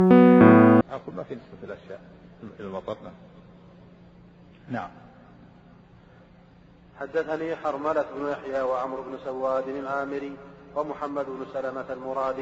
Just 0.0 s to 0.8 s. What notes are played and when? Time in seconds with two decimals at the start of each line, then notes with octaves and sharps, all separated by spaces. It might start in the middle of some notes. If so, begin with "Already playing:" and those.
Already playing: F#3
0.11 B3
0.41 A2